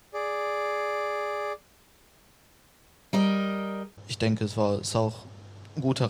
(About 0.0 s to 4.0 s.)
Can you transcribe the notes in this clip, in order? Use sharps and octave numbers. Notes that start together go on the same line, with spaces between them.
G#4 D5
G3 A#4 D#5